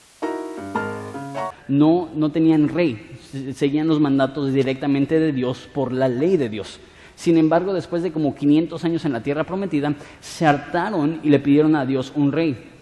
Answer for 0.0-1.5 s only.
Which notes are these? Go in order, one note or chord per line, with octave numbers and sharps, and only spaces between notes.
D#4 E4 F#4 A#4 E5 A#5
G2
G#1 G#3 A#4 A5 F6
C#3
C#5 E5 F#5 A#5 C#6